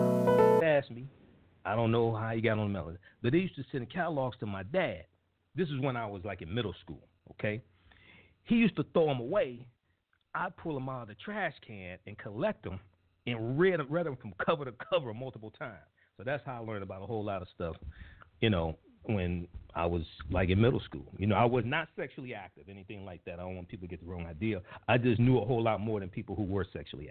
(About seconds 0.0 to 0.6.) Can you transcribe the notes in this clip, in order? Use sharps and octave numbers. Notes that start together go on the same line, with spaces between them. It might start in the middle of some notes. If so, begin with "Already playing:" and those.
Already playing: B2 F#3 A3 B4
B4
A4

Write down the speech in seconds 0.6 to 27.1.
ask me. I don't know how he got on the mailing list. But they used to send catalogs to my dad. This is when I was like in middle school, okay? He used to throw them away. I'd pull them out of the trash can and collect them and read read them from cover to cover multiple times. So that's how I learned about a whole lot of stuff. You know, when I was like in middle school. You know, I was not sexually active, anything like that. I don't want people to get the wrong idea. I just knew a whole lot more than people who were sexually